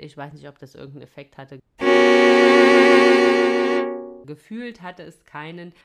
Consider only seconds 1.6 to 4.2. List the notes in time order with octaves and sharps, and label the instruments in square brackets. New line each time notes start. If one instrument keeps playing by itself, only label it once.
[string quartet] B3 C#4 F#4 G4 A#4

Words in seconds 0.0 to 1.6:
Ich weiß nicht, ob das irgendeinen Effekt hatte.